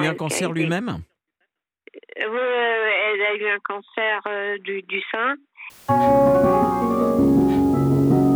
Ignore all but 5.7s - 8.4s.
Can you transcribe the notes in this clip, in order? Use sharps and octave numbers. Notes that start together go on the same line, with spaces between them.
B2 C#4
C#2
F#3 F4
F#4
F#3 G4
G#4
F#3 A#4
C5
A#3 C#5
D5
A#3 D#5
C#2
F#3
F#2
F#1 E5
F#2
F#3 D#5